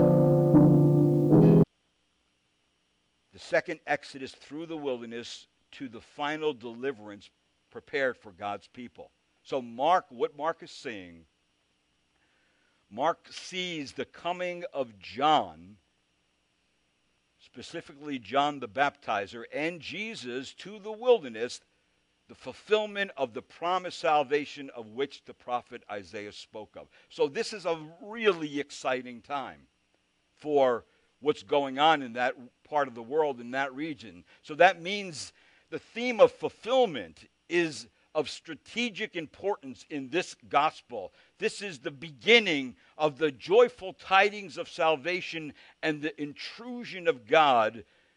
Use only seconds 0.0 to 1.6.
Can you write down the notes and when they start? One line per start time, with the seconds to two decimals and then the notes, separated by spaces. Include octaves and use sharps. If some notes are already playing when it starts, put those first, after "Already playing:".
Already playing: D3 F3 B3 D4
0.53 D3 F3 B3 D4
1.30 C3 E3 G#3 B3